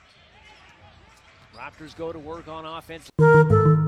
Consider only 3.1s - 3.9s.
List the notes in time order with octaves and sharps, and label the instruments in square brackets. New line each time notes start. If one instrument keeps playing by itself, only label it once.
[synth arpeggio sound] D#3 [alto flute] A#4
[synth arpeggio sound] D#3
[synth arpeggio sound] G#2 [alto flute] A4
[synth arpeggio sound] D#3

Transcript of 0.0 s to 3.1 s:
Raptors go to work on offense,